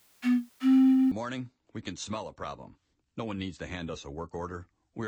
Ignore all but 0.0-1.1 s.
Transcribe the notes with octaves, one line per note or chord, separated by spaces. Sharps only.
B3
C4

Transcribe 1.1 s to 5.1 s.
morning, we can smell a problem. No one needs to hand us a work order. We